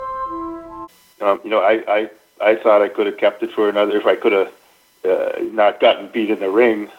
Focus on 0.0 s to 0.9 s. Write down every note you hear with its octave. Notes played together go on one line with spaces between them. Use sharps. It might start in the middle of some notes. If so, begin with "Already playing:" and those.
Already playing: C5 C6 E6
E4
E4 A5 C6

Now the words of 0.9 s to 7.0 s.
um, you know, I, I I thought I could have kept it for another if I could have. Uh, not gotten beat in the ring.